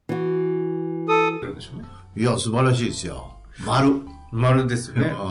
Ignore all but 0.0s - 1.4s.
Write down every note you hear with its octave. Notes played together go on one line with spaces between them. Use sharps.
E3 F#4
A4 D#6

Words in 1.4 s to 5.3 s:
るんでしょうね。いや、素晴らしいですよ。丸。丸ですよねうん。